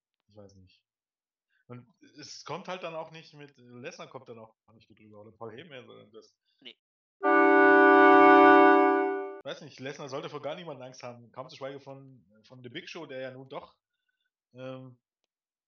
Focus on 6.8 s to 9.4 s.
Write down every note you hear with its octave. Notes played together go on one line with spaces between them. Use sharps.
D4 E4 G4 F#5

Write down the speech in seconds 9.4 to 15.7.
weiß nicht, Lesnar sollte vor gar niemanden Angst haben, kaum zu schweigen von, von The Big Show, der ja nun doch ähm,